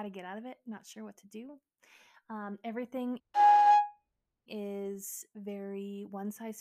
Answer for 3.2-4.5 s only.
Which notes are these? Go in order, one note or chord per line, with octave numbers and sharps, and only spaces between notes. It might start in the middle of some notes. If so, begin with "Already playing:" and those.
G#5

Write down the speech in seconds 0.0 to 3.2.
to get out of it, not sure what to do. Um, everything